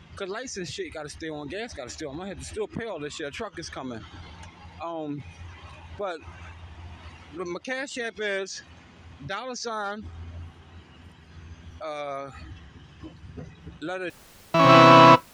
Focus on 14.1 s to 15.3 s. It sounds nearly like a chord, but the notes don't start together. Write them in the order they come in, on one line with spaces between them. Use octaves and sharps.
E3 C#4 C3 E4 B3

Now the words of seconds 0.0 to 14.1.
Cause and shit gotta stay on, gas gotta stay on. I have to still pay all this shit. A truck is coming. Um, but my cash app is dollar sign uh letter